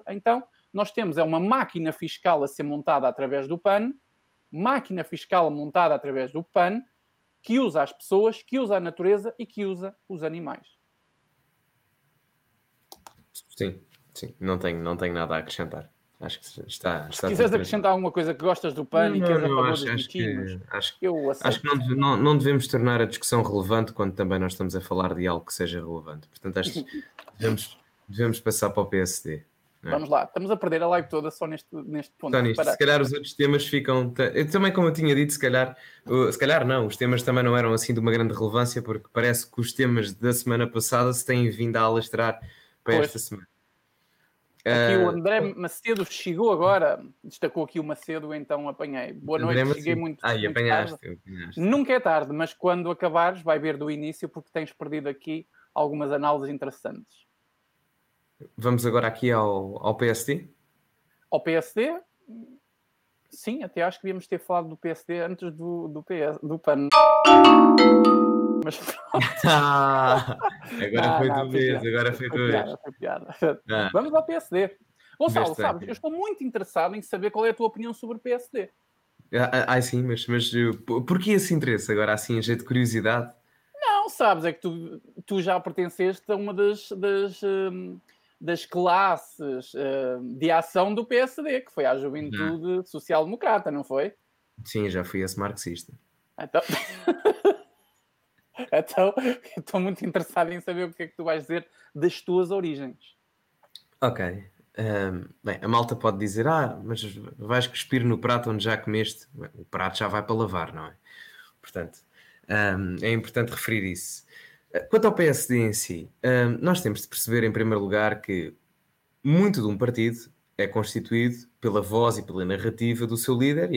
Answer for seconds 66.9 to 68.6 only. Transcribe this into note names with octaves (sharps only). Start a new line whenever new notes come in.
D5 D#5 A5 A#5 D6 D#6
D4 E4 F#4 F5 A5
A#3 C#4 D#4 C#6
A3 E4 B4
D#6